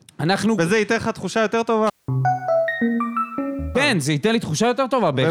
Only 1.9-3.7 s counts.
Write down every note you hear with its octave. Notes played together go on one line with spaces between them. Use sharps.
C3
F#5
E5
A#6
A#3
D6
E6
C#4
D#2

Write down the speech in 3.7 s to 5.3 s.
כן, זה ייתן לי תחושה יותר טובה, ומה?